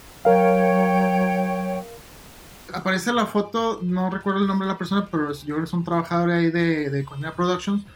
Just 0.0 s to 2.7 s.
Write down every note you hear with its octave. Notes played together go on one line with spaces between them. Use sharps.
F#3 A#4 C#5 F5 G5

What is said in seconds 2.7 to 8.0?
aparece la foto, no recuerdo el nombre de la persona, pero yo creo que es un trabajador ahí de, de Kojima Productions.